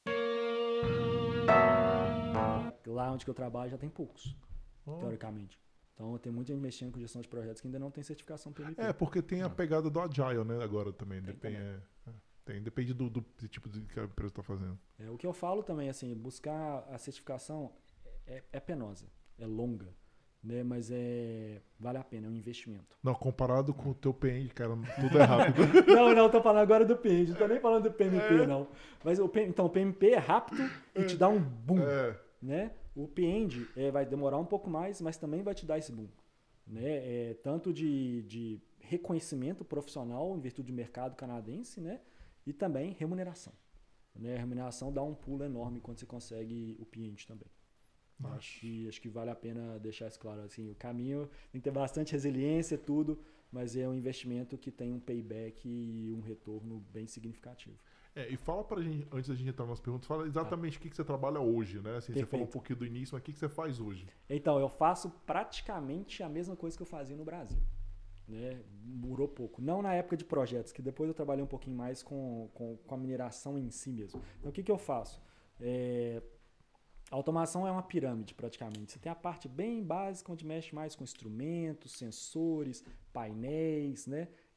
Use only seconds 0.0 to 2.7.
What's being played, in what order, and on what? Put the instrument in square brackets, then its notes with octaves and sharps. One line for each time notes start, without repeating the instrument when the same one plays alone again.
[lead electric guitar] A#3 [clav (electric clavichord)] C#5
[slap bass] E1 B1 G2
[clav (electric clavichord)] F#3 A3 B3 [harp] E5
[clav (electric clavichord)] A2 E3